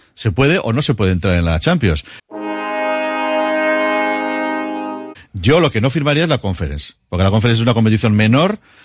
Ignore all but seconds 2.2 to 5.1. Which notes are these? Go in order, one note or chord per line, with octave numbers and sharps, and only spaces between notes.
C3 G#3 D#4